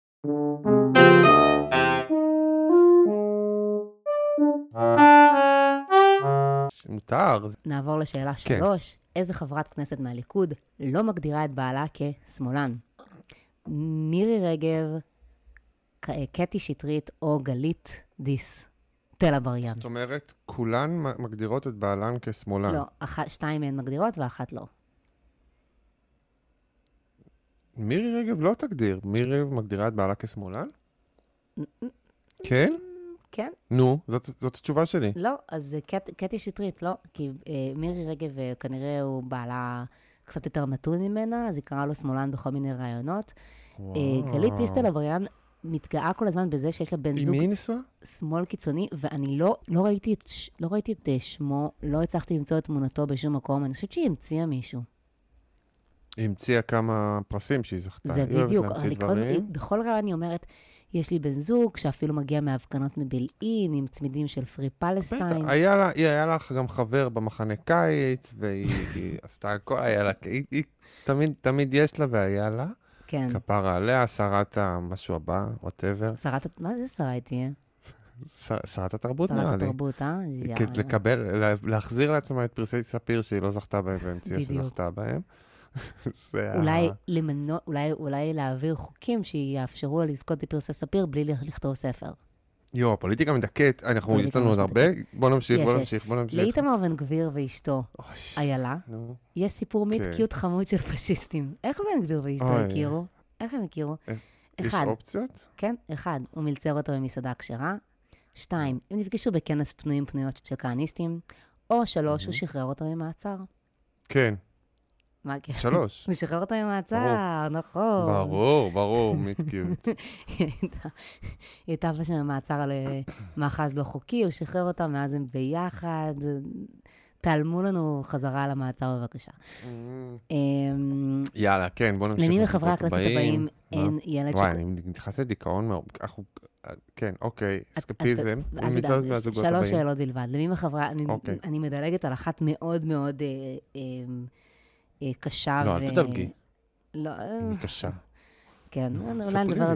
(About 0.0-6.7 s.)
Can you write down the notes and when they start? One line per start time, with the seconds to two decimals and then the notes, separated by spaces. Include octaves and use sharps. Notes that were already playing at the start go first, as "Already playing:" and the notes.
0.24 D3
0.65 C3 G#3
0.94 C#3 F3 B3 C4 G4
1.24 D2 D#5 E5
1.71 E2 C3
2.09 D#4
2.69 F4
3.06 G#3
4.06 D5
4.38 D4
4.74 A#2
4.97 D4
5.32 C#4
5.90 G4
6.22 C#3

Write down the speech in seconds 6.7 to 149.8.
מותר. נעבור לשאלה כן. שלוש. איזה חברת כנסת מהליכוד לא מגדירה את בעלה כשמאלן? מירי רגב, ק- קטי שטרית או גלית דיס? תל אבריאן. זאת אומרת, כולן מגדירות את בעלן כשמאלן. לא, אחת, שתיים מהן מגדירות ואחת לא. מירי רגב לא תגדיר. מירי רגב מגדירה את בעלה כשמאלן? כן? כן? נו, זאת זאת התשובה שלי. לא, אז קט, קטי שטרית, לא, כי אה, מירי רגב אה, כנראה הוא בעלה קצת יותר מתון ממנה, אז היא קראה לו שמאלן בכל מיני רעיונות. אה, גלית דיסטל אבריאן מתגאה כל הזמן בזה שיש לה בן עם זוג מי היא נשואה? שמאל קיצוני, ואני לא, לא, ראיתי את, לא ראיתי את אה, שמו, לא הצלחתי למצוא את תמונתו בשום מקום, אני חושבת שהיא המציאה מישהו. היא המציאה כמה פרסים שהיא זכתה. זה בדיוק, אני כל. בכל רעיון אני אומרת, יש לי בן זוג שאפילו מגיע מהפגנות מבילעין, עם צמידים של פרי בטח, פלסטיין. היה לה, היה לך גם חבר במחנה קיץ, והיא היא עשתה הכל, היה לה, היא, היא תמיד, תמיד יש לה והיה לה. כן. כפרה עליה, שרת המשהו הבא, whatever. שרת, מה זה שרה תהיה? שרת התרבות נראה שרת לי. התרבות, אה? יאללה. לקבל, לה- להחזיר לעצמה את פרסי ספיר שהיא לא זכתה בהם והמציאה. שזכתה בהם. ה- אולי למנות, אולי, אולי להעביר חוקים שיאפשרו לה לזכות בפרסי ספיר בלי לכתוב ספר. יואו, הפוליטיקה מדכאת, אנחנו, יש לנו עוד הרבה, בוא נמשיך, בוא. נמשיך, בוא נמשיך. לאיתמר בן גביר ואשתו, איילה. יש סיפור מיט כן. קיוט חמוד של פשיסטים. איך בן גביר ואשתו. הכירו? איך הם הכירו? אה, יש אופציות? כן, אחד, הוא מלצר אותו במסעדה כשרה. שתיים, הם נפגשו בכנס פנויים פנויות של כהניסטים. או שלוש, הוא שחרר אותו ממעצר. כן, מה כן? שלוש. הוא שחרר אותו ממעצר, נכון. ברור, ברור, מיטקיות. היא הייתה- היא הייתה שם במעצר על אה, מאחז לא חוקי, הוא שחרר אותה, מאז הם ביחד. תעלמו לנו חזרה למעצר בבקשה. אמ, יאללה, כן, בוא נמשיך. למי מחברי הכנסת הבאים אין ילד וואי, ש- אני נכנס לדיכאון מאוד. אנחנו- כן, אוקיי, אסקפיזם. שלוש. שאלות בלבד. למי מחברי, אני- אוקיי. אני מדלגת על אחת מאוד מאוד אה, אה, קשה. לא, אל ו- תדלגי. לא, אה, היא קשה. כן, אולי נדבר על.